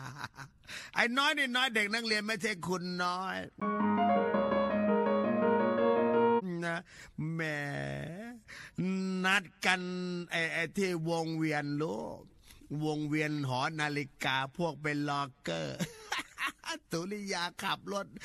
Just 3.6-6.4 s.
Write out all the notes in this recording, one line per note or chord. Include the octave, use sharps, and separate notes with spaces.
G#3 C#6
G#2 A#5
G#2 F5
C#5
G#3 A#4
C#2 C#5
C#2 C#5
G#2 D#5
G#3 A#4
G#2 C#5
A#2 D#5
G#3 A#4
A#2 C#5
A#3 C#5
A#2 D#5
A#2 A#4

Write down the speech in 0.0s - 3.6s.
ไอ้น้อยนี่น้อยเด็กนักเรียนไม่ใช่คุณน้อย